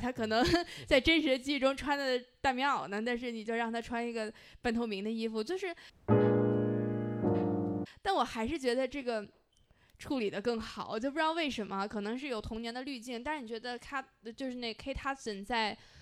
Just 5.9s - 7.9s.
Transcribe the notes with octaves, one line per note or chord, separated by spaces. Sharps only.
A#2 G#3 D4 G#4 B4
G#2 F#3 D4 F4 A#4